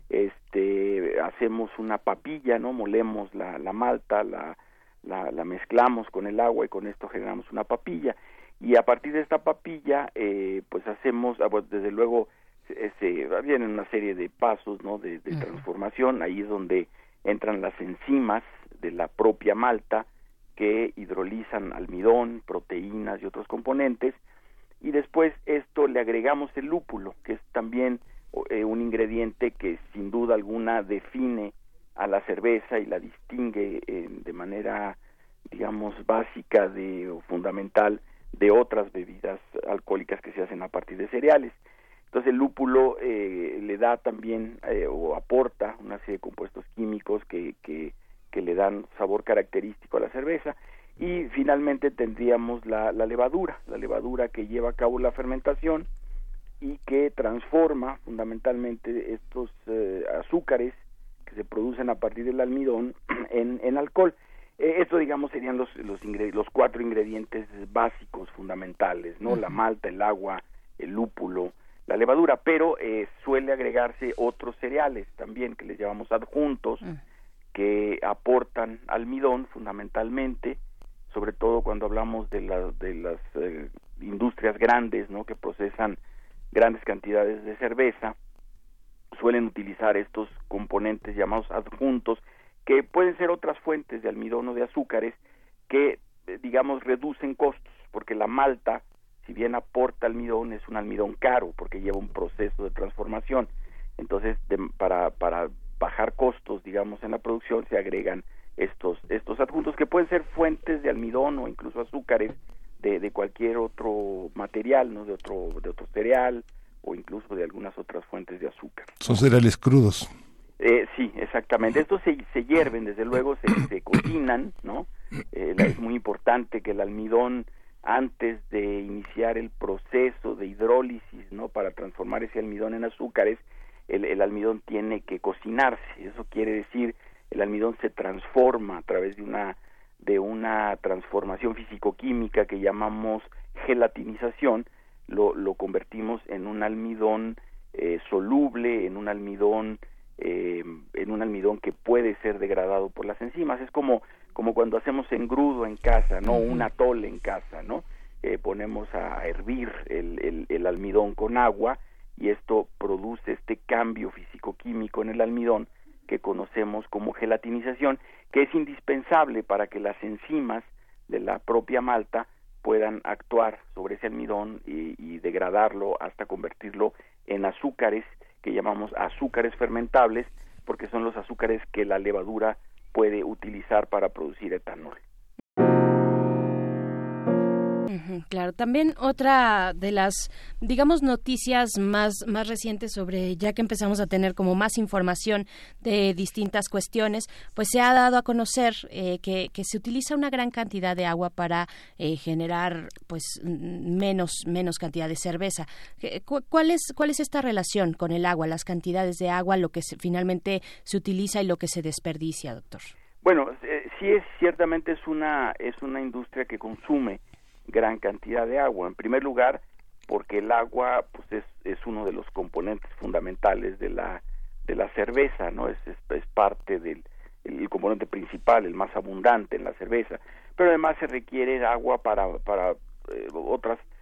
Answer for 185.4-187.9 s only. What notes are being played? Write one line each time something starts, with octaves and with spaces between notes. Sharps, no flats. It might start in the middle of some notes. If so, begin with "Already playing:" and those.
C3 F3 A#3 D#4 F#4
F3 A#3 C#4